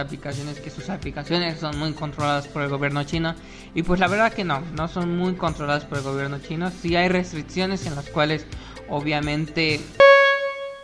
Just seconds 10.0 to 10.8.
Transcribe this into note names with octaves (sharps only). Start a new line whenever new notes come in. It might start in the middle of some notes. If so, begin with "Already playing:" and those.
Already playing: C#5